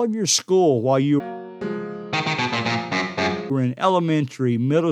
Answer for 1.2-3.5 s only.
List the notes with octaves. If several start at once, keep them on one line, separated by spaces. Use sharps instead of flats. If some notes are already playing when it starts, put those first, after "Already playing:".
Already playing: F#3 A#3
F3 G#3
D#3
D#3
B2
A#2
A#2 F3
F#2
F#2 F3 G#3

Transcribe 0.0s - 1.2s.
of your school while you